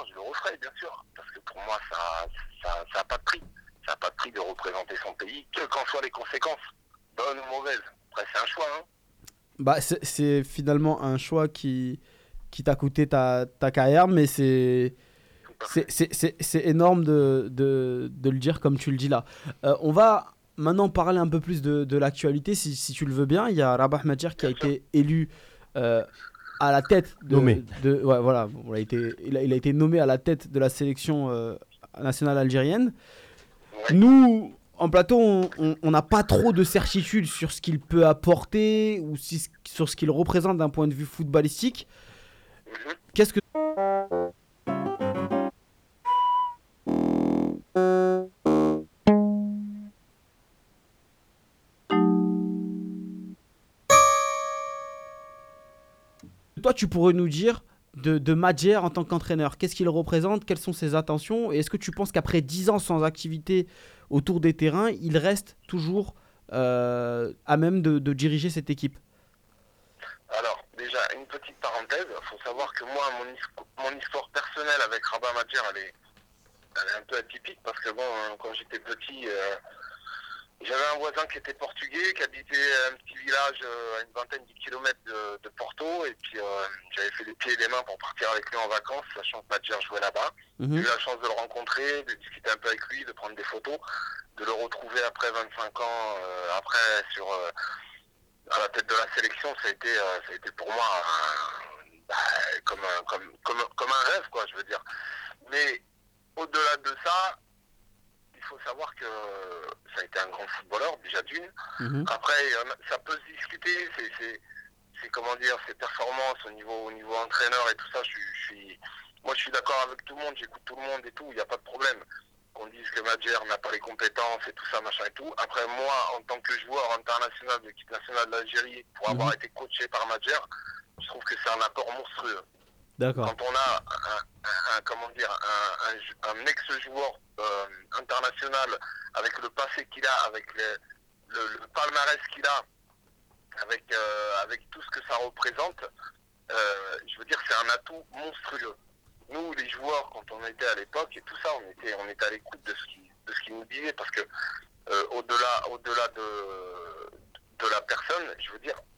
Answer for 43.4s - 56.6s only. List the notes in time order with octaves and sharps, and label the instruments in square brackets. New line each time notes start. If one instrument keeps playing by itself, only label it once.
[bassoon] D#4
G3
F2
[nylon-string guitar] C#3 G3 F4 E5
G4
G2 C4 A4
G2 C#3 F#3
G3 C#4 D#4 F4 G4
[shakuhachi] B5
[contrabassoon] E1
F#3
D#2
[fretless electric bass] G#3
[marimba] F#3 A3 D#4 G4
[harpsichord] C#5 D#5 D6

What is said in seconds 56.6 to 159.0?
toi tu pourrais nous dire de, de Madjer en tant qu'entraîneur Qu'est-ce qu'il représente Quelles sont ses intentions Et est-ce que tu penses qu'après 10 ans sans activité autour des terrains, il reste toujours euh, à même de, diriger cette équipe? Alors, déjà, une petite parenthèse. Il faut savoir que moi, mon, his- mon histoire personnelle avec Rabat Madjer, elle est, elle est un peu atypique parce que, bon, hein, quand j'étais petit, euh, j'avais un voisin qui était portugais, qui habitait un petit village euh, à une vingtaine de kilomètres de, de Porto. Et puis, euh, j'avais fait les pieds et les mains pour partir avec lui en vacances, sachant que Madjer jouait là-bas. J'ai Mhm. eu la chance de le rencontrer, de discuter un peu avec lui, de prendre des photos, de le retrouver après 25 ans, euh, après sur euh, à la tête de la sélection, ça a été, euh, ça a été pour moi un- bah, comme, un, comme, comme, comme un rêve, quoi, je veux dire. Mais au-delà de ça, il faut savoir que ça a été un grand footballeur, déjà d'une. Mhm. Après, ça peut se discuter, c'est, comment dire, ses performances au niveau, au niveau entraîneur et tout ça. Je suis, moi, je suis d'accord avec tout le monde, j'écoute tout le monde et tout, il n'y a pas de problème. Qu'on dise que Madjer n'a pas les compétences et tout ça, machin et tout. Après, moi, en tant que joueur international de l'équipe nationale d'Algérie, pour Mhm. avoir été coaché par Madjer, je trouve que c'est un apport monstrueux Quand on a un, comment dire un, ex-joueur euh, international avec le passé qu'il a, avec le, palmarès qu'il a, avec euh, avec tout ce que ça représente, euh, je veux dire c'est un atout monstrueux. Nous les joueurs quand on était à l'époque et tout ça, on était on était à l'écoute de ce qui de ce qu'il nous disait parce que au-delà au-delà de de la personne, je veux dire,